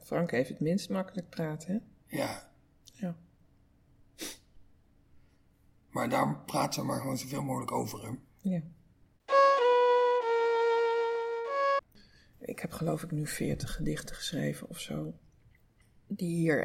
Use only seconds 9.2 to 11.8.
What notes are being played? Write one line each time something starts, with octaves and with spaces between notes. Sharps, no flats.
C#5
B4
A#4
C#5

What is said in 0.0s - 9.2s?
Frank heeft het minst makkelijk praten, hè? Ja. Ja. Maar daar praten we maar gewoon zoveel mogelijk over hem. Ja.